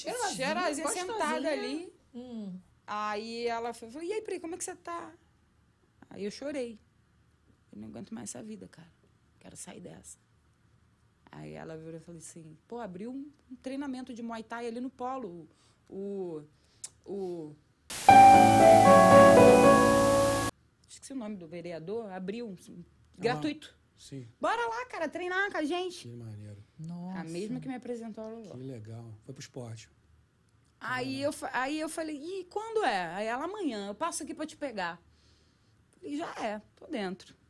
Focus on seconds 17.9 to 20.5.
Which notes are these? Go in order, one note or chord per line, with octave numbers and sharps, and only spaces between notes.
A1 G5
A1 F#5
A2 E5
F#3 C#5
A1 C#5
C#5
A1 B4
D2 C#5